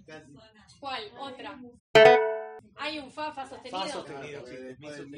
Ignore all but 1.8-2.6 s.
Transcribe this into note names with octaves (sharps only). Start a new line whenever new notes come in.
A3
B3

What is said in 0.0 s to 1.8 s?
Casi. ¿Cuál? Otra.